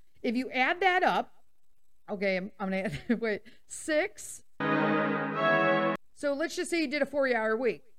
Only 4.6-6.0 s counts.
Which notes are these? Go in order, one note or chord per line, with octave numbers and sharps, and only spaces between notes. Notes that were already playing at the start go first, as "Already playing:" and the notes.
Already playing: D#3 G#3 C#4 B4 D#5
E3 G#3 B3 C#5 E5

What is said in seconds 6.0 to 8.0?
So let's just say you did a 40 hour week,